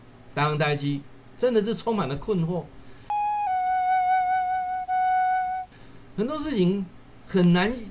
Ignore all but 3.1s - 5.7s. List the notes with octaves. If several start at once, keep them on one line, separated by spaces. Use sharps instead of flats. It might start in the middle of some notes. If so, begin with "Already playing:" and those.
Already playing: G#5
F#5
F#5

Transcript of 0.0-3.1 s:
当代机真的是充满了困惑，